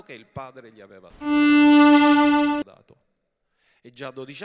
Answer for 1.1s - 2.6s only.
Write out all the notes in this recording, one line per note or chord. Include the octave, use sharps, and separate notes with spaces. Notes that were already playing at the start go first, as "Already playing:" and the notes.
D4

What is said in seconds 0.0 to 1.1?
che il Padre gli aveva